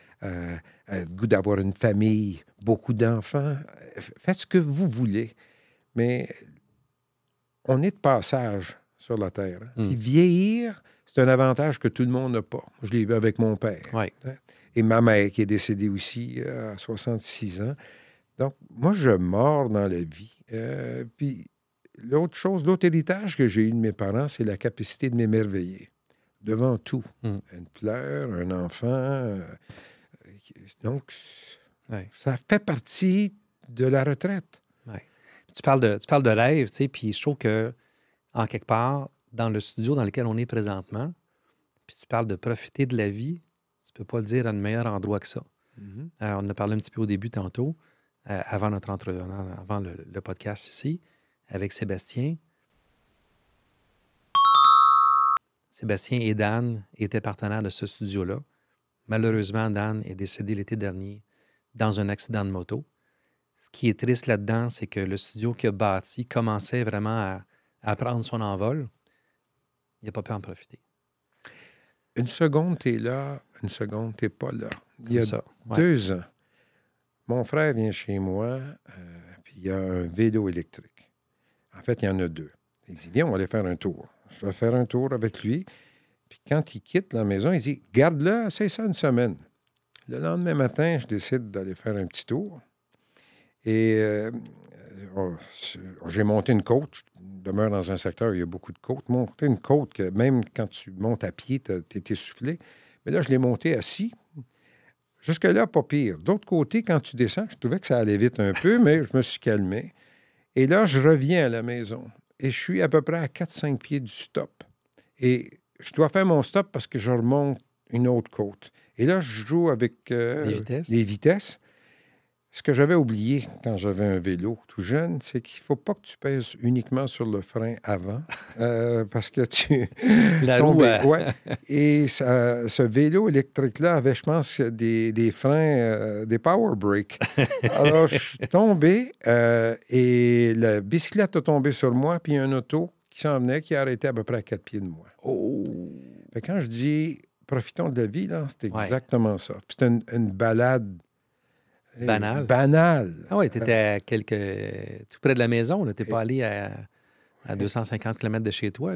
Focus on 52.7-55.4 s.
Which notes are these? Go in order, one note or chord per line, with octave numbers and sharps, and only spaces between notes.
C#6
E6
D#6
E6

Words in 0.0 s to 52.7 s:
euh, euh, goût d'avoir une famille, beaucoup d'enfants, faites ce que vous voulez. Mais on est de passage sur la Terre. Hein. Hmm. vieillir, c'est un avantage que tout le monde n'a pas. Je l'ai vu avec mon père. Hein. Et ma mère qui est décédée aussi à 66 ans. Donc, moi, je mords dans la vie. puis, L'autre chose, l'autre héritage que j'ai eu de mes parents, c'est la capacité de m'émerveiller devant tout. Hmm. Une fleur, un enfant. Euh, donc, ça fait partie de la retraite. Tu, parles de, tu parles de rêve, tu sais, puis je trouve que, en quelque part, dans le studio dans lequel on est présentement, puis tu parles de profiter de la vie, tu peux pas le dire à un meilleur endroit que ça. Mm-hmm. Euh, on en a parlé un petit peu au début tantôt, euh, avant notre avant le podcast ici avec Sébastien.